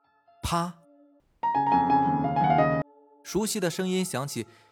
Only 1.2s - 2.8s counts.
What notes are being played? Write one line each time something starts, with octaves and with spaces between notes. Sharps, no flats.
A#5
C#3 G#5
A#5
F2 G#5
C#3 G#5
D#2
C#3 F5
G#5
D#2 F#5
F5
C#3 D#5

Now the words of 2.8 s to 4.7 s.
熟悉的声音响起，